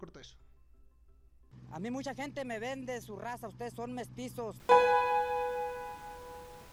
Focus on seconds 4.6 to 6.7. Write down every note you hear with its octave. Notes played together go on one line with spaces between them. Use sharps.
B4 G#5